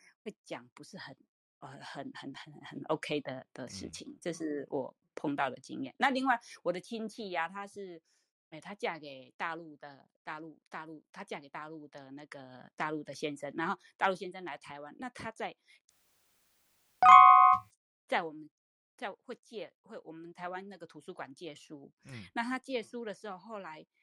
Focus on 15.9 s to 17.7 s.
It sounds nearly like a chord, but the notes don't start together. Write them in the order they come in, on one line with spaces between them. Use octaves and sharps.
F#5 D#6 C6 C#6